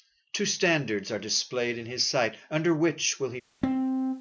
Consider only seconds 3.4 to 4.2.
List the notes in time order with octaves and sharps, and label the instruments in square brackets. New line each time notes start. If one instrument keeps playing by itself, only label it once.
[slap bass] C4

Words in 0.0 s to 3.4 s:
Two standards are displayed in his sight. Under which will he